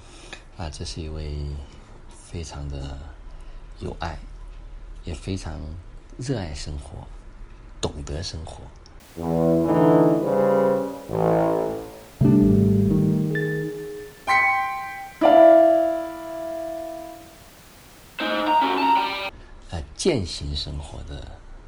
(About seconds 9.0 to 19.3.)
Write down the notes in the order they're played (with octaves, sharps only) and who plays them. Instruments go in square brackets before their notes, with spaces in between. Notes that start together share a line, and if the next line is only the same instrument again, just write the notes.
[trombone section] E2
A2 D3 E3 D#4
C#3 G3 B4 C5
A1
[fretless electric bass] C3 D4 [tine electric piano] G3 A3 G4
[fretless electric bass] G#1
D#3
[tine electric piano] G#4 A6
[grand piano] G5 C6 B6 C#7
[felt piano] E4 D5 F5
[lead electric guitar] D#4 C5
A#5
C#4 F#4
A5 A#5
G5 B5